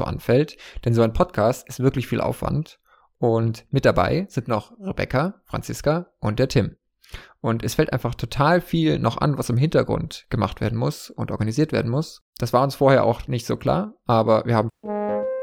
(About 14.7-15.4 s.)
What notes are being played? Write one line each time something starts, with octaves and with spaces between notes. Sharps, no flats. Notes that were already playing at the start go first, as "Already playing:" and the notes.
G#3 A#4
C5
C5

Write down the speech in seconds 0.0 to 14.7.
anfällt, denn so ein Podcast ist wirklich viel Aufwand. Und mit dabei sind noch Rebecca, Franziska und der Tim. Und es fällt einfach total viel noch an, was im Hintergrund gemacht werden muss und organisiert werden muss. Das war uns vorher auch nicht so klar, aber wir haben